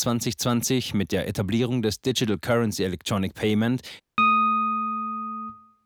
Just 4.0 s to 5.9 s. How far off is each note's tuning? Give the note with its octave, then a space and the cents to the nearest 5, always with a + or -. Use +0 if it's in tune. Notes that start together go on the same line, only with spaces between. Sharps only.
A3 +0 D#6 +0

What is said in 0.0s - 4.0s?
2020 mit der Etablierung des Digital Currency Electronic Payment